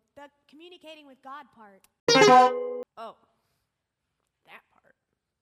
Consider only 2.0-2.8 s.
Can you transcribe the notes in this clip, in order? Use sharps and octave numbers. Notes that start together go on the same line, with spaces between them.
A#4
C4
G#4
B3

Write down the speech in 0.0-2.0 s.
The communicating with God part.